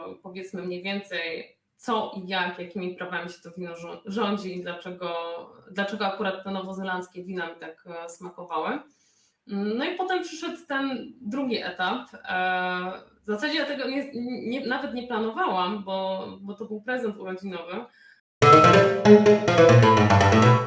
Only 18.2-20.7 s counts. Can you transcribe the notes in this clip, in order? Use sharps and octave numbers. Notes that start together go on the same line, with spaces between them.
D3
D#3
F3
G3
G#3
G#3
F3
E3
A#2
A2
G#2
G2
G2
A2
B2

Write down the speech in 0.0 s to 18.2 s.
powiedzmy mniej więcej co i jak, jakimi prawami się to wino rządzi i dlaczego, dlaczego akurat te nowozelandzkie wina mi tak smakowały. No i potem przyszedł ten drugi etap. W zasadzie ja tego nie, nie, nawet nie planowałam, bo, bo to był prezent urodzinowy.